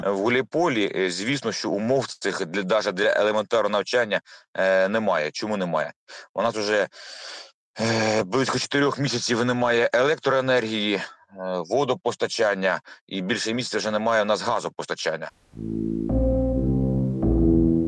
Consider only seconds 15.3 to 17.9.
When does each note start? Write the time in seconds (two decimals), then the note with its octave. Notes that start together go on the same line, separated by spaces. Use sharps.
15.55 A1
16.09 A#1 C4
16.55 C2
17.23 A#1 E2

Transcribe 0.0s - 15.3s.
В Гуліполі, е, звісно, що умов цих для даже для елементарного навчання е, немає. Чому немає? У нас вже е, близько чотирьох місяців немає електроенергії. Водопостачання і більше місяця вже немає у нас газопостачання.